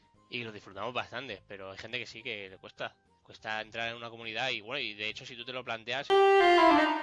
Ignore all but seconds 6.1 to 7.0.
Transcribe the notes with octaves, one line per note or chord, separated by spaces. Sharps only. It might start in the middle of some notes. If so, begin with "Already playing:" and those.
Already playing: G4
F4
E4
D4
D#4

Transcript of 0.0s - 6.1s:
y los disfrutamos bastante, pero hay gente que sí que le cuesta. Cuesta entrar en una comunidad y bueno, y de hecho si tú te lo planteas,